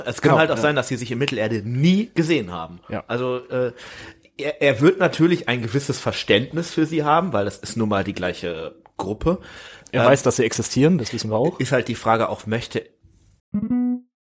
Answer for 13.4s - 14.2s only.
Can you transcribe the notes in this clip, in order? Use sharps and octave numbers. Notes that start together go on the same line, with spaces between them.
G#3
A3
B3